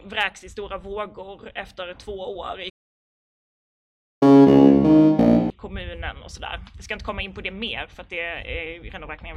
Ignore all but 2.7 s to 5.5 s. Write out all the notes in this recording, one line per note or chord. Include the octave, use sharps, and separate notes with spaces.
C#3
C#2
D#3
A#1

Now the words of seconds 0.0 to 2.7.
vräks i stora vågor efter två år i